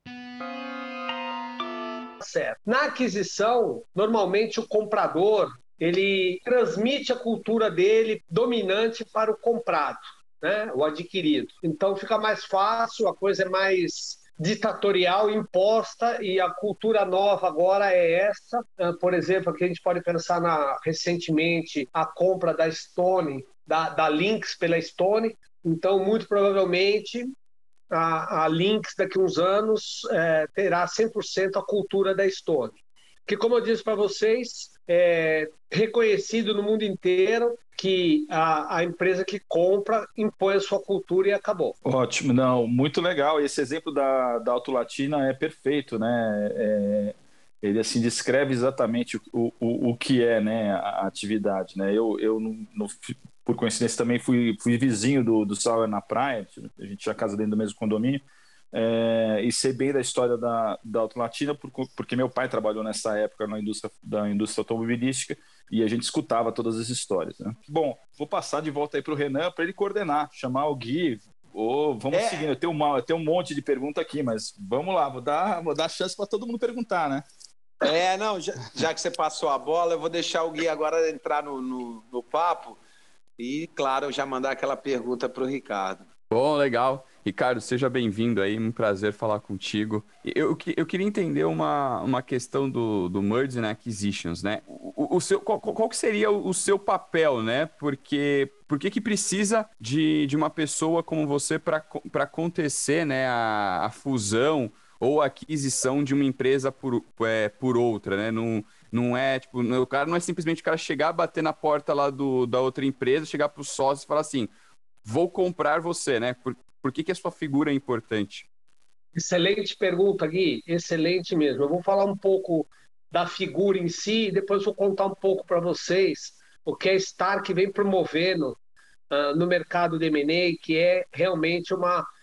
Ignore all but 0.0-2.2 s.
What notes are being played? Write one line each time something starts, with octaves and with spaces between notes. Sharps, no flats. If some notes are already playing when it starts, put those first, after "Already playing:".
B3
C#4 C5 F5 D#6
A#5 C6
F4 A4 E5 D6